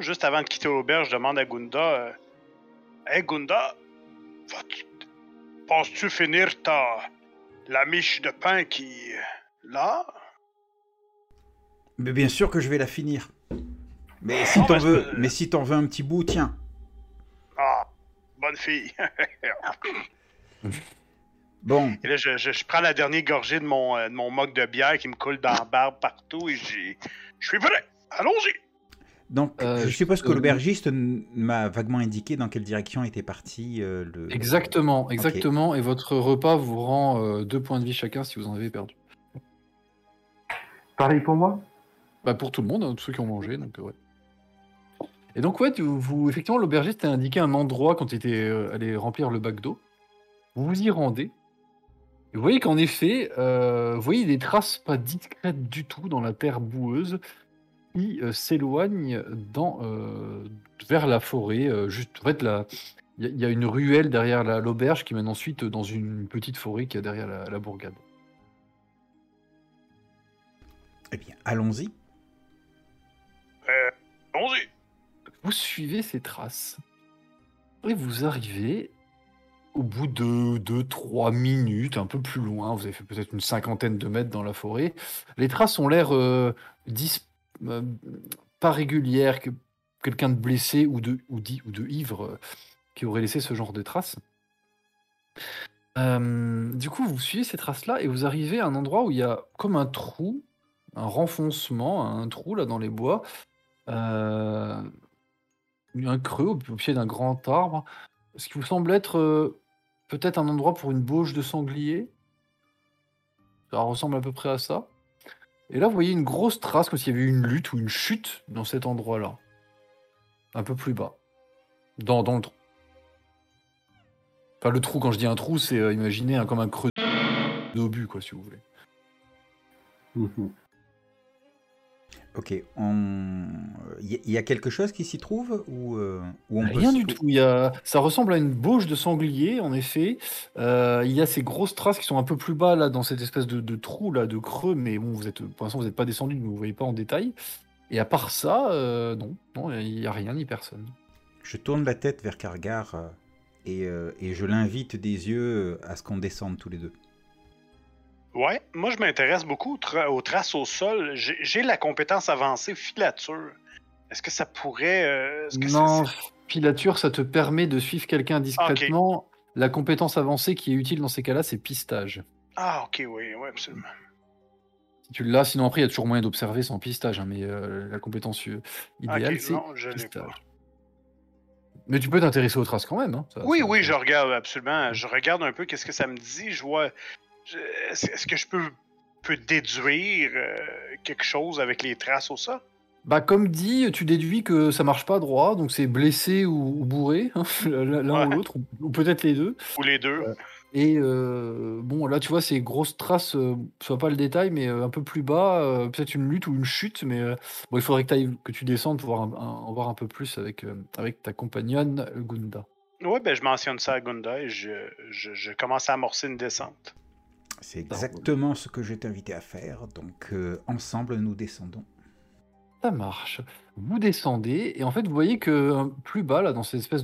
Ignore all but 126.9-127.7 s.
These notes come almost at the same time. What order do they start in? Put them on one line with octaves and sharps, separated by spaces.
A3 A#3 C3 D#3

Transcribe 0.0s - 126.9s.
Juste avant de quitter l'auberge, je demande à Gunda euh, Hey Gunda, penses-tu finir ta. la miche de pain qui. là? Mais bien sûr que je vais la finir. Mais si t'en veux, mais si t'en veux un petit bout, tiens. Ah, bonne fille. Bon, et là, je, je- je prends la dernière gorgée de mon, euh, de mon mug de bière qui me coule dans la barbe partout et j'ai. Je suis prêt! Allons-y! donc Euh, je suppose que l'aubergiste m'a vaguement indiqué dans quelle direction était parti euh, le. Exactement, exactement. Et votre repas vous rend euh, deux points de vie chacun si vous en avez perdu. Pareil pour moi? Bah pour tout le monde, hein, tous ceux qui ont mangé, donc euh, ouais. Et donc ouais, vous, effectivement, l'aubergiste a indiqué un endroit quand il était euh, allé remplir le bac d'eau. Vous vous y rendez. Vous voyez qu'en effet, euh, vous voyez des traces pas discrètes du tout dans la terre boueuse qui s'éloignent dans vers la forêt. juste, en il y, a- une ruelle derrière la- l'auberge qui mène ensuite dans une petite forêt qui est derrière la bourgade. Eh bien, allons-y. Vous suivez ces traces et vous arrivez au bout de 2-3 minutes, un peu plus loin, vous avez fait peut-être une cinquantaine de mètres dans la forêt. Les traces ont l'air euh, euh, pas régulières, que quelqu'un de blessé ou de, ou de ivre euh, qui aurait laissé ce genre de traces. Du coup, vous suivez ces traces-là et vous arrivez à un endroit où il y a comme un trou, un renfoncement, un trou là dans les bois. Euh, un creux au, pied d'un grand arbre, ce qui vous semble être euh, peut-être un endroit pour une bauge de sanglier. Ça ressemble à peu près à ça. Et là, vous voyez une grosse trace, comme s'il y avait eu une lutte ou une chute dans cet endroit-là. Un peu plus bas. Dans, dans le trou. Enfin, le trou, quand je dis un trou, c'est euh, imaginez un- comme un creux